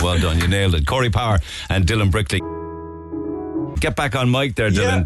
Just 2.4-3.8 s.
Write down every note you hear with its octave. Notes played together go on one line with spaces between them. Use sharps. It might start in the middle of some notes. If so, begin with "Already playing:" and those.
Already playing: E2 D#3 E4 G#4
E4 G#4
E4
D#4 F#4
C#3 E3 C#4 E4